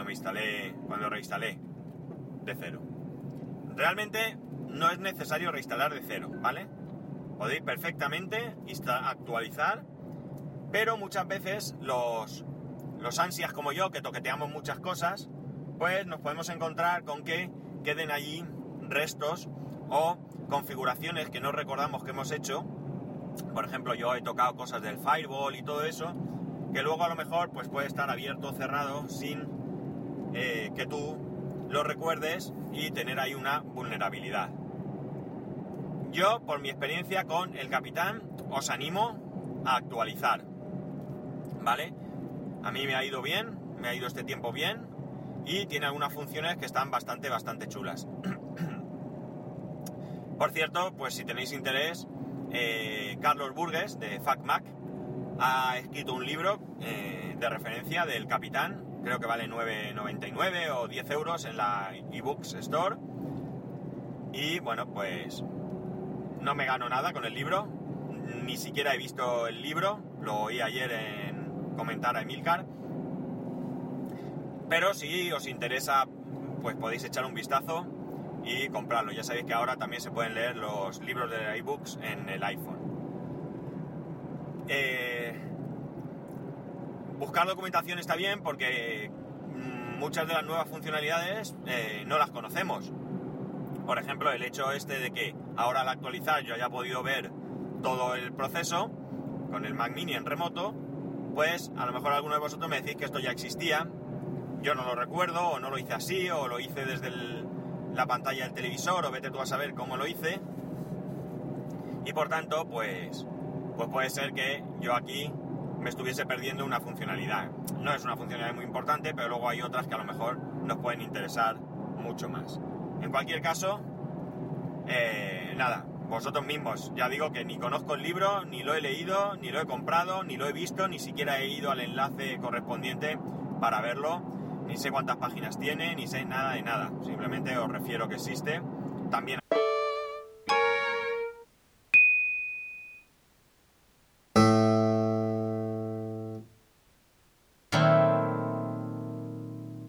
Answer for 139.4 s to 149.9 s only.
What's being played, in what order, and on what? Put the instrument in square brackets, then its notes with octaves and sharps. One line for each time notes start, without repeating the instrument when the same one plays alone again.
[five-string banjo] A4 E5 [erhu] D5
[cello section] A#4 [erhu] C#5 [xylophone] G#5 C#6
[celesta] D#7
[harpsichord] A2 A3 E5
[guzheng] A#2 D#3 F#3 A3 C4 E4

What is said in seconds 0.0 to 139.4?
me instalé, cuando reinstalé de cero. Realmente no es necesario reinstalar de cero, ¿vale? Podéis perfectamente actualizar, pero muchas veces los, los ansias como yo, que toqueteamos muchas cosas, pues nos podemos encontrar con que queden allí restos o configuraciones que no recordamos que hemos hecho por ejemplo, yo he tocado cosas del firewall y todo eso, que luego a lo mejor pues puede estar abierto o cerrado sin eh, que tú lo recuerdes y tener ahí una vulnerabilidad. Yo, por mi experiencia con el capitán, os animo a actualizar. ¿Vale? A mí me ha ido bien, me ha ido este tiempo bien y tiene algunas funciones que están bastante, bastante chulas. por cierto, pues si tenéis interés, eh, Carlos Burgues de FacMac ha escrito un libro eh, de referencia del Capitán, creo que vale 9,99 o 10 euros en la eBooks Store. Y bueno, pues no me gano nada con el libro, ni siquiera he visto el libro, lo oí ayer en comentar a Emilcar. Pero si os interesa, pues podéis echar un vistazo y comprarlo. Ya sabéis que ahora también se pueden leer los libros de iBooks en el iPhone. Eh, buscar documentación está bien porque mm, muchas de las nuevas funcionalidades eh, no las conocemos. Por ejemplo, el hecho este de que ahora al actualizar yo haya podido ver todo el proceso con el Mac Mini en remoto, pues a lo mejor alguno de vosotros me decís que esto ya existía, yo no lo recuerdo, o no lo hice así, o lo hice desde el, la pantalla del televisor o vete tú a saber cómo lo hice. Y por tanto, pues, pues puede ser que yo aquí me estuviese perdiendo una funcionalidad. No es una funcionalidad muy importante, pero luego hay otras que a lo mejor nos pueden interesar mucho más. En cualquier caso, eh, nada, vosotros mismos. Ya digo que ni conozco el libro, ni lo he leído, ni lo he comprado, ni lo he visto, ni siquiera he ido al enlace correspondiente para verlo. Ni sé cuántas páginas tiene, ni sé nada de nada. Simplemente os refiero que existe. También